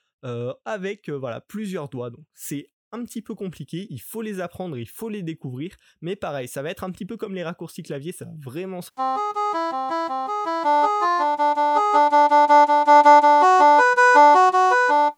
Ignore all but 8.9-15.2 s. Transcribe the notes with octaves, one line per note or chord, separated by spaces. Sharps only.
C4
G#4
G#4
E4
C4
E4
C4
G#4
E4
D4
G#4
F4
D4
D4
D4
G#4
D4
D4
D4
D4
D4
D4
D4
D4
F#4
D4
B4
B4
D4
F#4
F#4
B4
D4